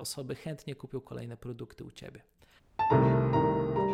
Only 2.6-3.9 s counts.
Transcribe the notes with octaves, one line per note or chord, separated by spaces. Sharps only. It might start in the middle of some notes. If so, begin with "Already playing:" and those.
A5
C2 C3 D#3 A3 A#5
C2 C3 D#3 A3 A#5
G3 A#5